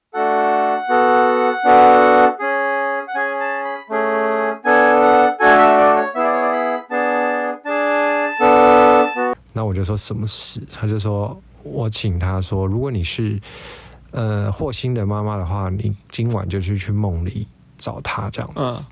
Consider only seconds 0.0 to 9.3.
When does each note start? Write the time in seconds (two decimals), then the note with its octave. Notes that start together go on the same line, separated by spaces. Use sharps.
0.14 A3 D4 F#4 A4 F#5
0.89 B3 F#4 A4
1.65 B3 D4 F#4 A4
2.39 C#4 G#4
3.08 F#5
3.15 C#4 G#4 G#5
3.40 A5
3.65 B5
3.89 A3 C#4 G#4
4.65 B3 D4 A4 G#5
5.02 F#5
5.40 A3 D4 F#4 A4 G#5
5.58 E5
5.78 D5
5.96 C#5
6.15 B3 E4 G#4 E5
6.24 D5
6.32 C#5
6.42 D5
6.53 B5
6.90 B3 D4 G#4 A5
7.65 D4 G#4 A5
8.40 B3 D4 A4
9.15 B3 F#4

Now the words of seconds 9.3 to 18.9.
那我就说什么事，他就说我请他说，如果你是呃霍心的妈妈的话，你今晚就去去梦里找他这样子。